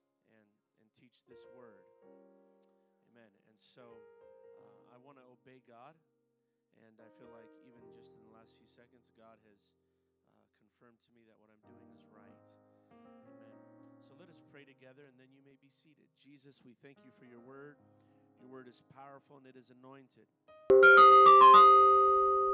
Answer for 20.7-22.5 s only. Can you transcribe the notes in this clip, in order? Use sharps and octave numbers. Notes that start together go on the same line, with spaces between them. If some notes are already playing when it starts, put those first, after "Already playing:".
Already playing: G4 C5
F6
D#6
D#6
D6
C6
D#6